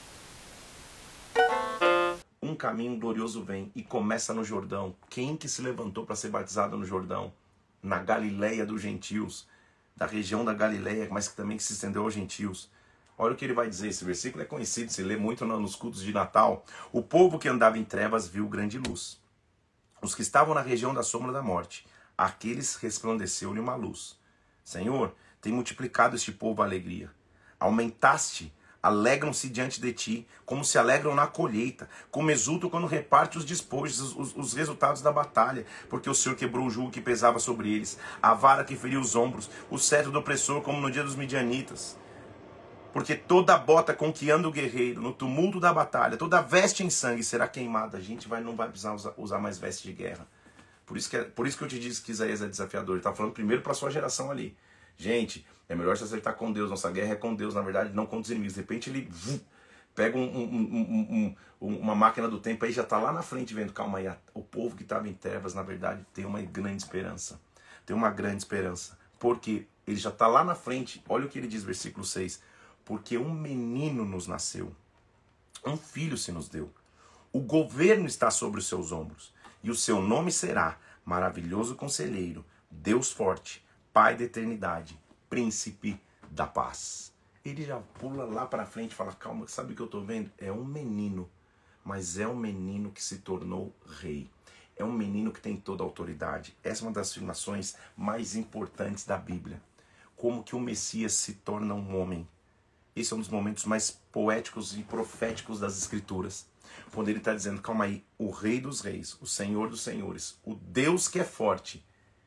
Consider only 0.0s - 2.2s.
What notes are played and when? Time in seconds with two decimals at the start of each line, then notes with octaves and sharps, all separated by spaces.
1.36 A#4 F#5
1.49 A3 B3 C5
1.81 F3 D4 C5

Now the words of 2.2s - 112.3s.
Um caminho glorioso vem e começa no Jordão. Quem que se levantou para ser batizado no Jordão? Na Galiléia dos gentios, da região da Galiléia, mas que também se estendeu aos gentios. Olha o que ele vai dizer, esse versículo é conhecido, se lê muito nos cultos de Natal. O povo que andava em trevas viu grande luz. Os que estavam na região da sombra da morte, aqueles resplandeceu-lhe uma luz. Senhor, tem multiplicado este povo a alegria. Aumentaste, alegram-se diante de ti, como se alegram na colheita, como exultam quando reparte os despojos, os, os, resultados da batalha, porque o Senhor quebrou o jugo que pesava sobre eles, a vara que feriu os ombros, o cetro do opressor, como no dia dos midianitas. Porque toda bota com que anda o guerreiro no tumulto da batalha, toda veste em sangue será queimada. A gente vai, não vai precisar usar, usar mais veste de guerra. Por isso, que, é, por isso que eu te disse que Isaías é desafiador. Ele está falando primeiro para a sua geração ali. Gente, é melhor se acertar com Deus. Nossa guerra é com Deus, na verdade, não contra os inimigos. De repente ele pega um, um, um, uma máquina do tempo aí já está lá na frente vendo, calma aí, o povo que estava em trevas, na verdade, tem uma grande esperança. Tem uma grande esperança. Porque ele já está lá na frente. Olha o que ele diz, versículo 6 porque um menino nos nasceu, um filho se nos deu. O governo está sobre os seus ombros, e o seu nome será Maravilhoso Conselheiro, Deus Forte, Pai da Eternidade, Príncipe da Paz. Ele já pula lá para frente e fala: Calma, sabe o que eu estou vendo? É um menino, mas é um menino que se tornou rei. É um menino que tem toda a autoridade. Essa é uma das afirmações mais importantes da Bíblia. Como que o Messias se torna um homem esse é um dos momentos mais poéticos e proféticos das Escrituras. Quando ele está dizendo, calma aí, o Rei dos Reis, o Senhor dos Senhores, o Deus que é forte,